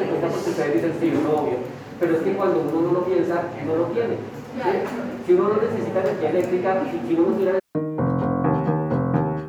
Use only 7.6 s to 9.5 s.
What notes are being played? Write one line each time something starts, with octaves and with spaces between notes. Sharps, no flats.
D#3
F1
F1
D#2
D#2
F1
D#2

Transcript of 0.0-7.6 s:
en cuenta porque ustedes dicen, sí, no, obvio. Pero es que cuando uno no lo piensa, no lo tiene. ¿sí? Si uno no necesita energía eléctrica, si, uno no tuviera